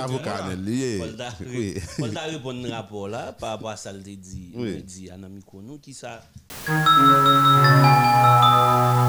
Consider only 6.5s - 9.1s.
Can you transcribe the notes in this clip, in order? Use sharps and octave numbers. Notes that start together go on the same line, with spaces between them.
D#3 G#6
E6
C#3
E6
E6
E6
B2
A6
B2 G#5
G#5
B2
E6
D#6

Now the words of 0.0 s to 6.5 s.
avocat lié. Paul a répondu un rapport là par rapport à ça qu'il dit, dit à Nami Konou, qui ça,